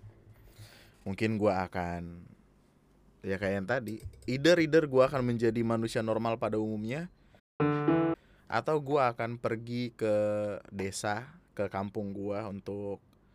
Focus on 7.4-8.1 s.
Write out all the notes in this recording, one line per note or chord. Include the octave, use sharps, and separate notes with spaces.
D3
E3